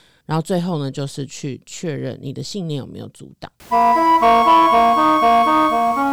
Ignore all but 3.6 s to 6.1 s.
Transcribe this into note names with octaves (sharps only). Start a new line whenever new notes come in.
A#3 B5
E4
A#3 C#6
E4
A#3
D#4
A#3
D#4
A#3
C#4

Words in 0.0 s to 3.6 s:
然后最后呢就是去确认你的信念有没有阻挡。